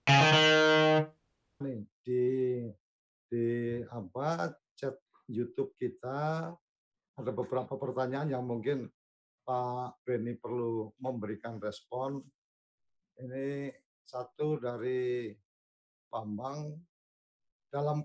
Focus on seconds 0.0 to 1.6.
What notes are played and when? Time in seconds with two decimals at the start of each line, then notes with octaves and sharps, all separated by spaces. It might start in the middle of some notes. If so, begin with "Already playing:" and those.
0.09 C#3
0.21 D#3
0.33 D#3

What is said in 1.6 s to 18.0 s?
nih di di apa chat YouTube kita. Ada beberapa pertanyaan yang mungkin Pak Beni perlu memberikan respon. Ini satu dari Bambang, dalam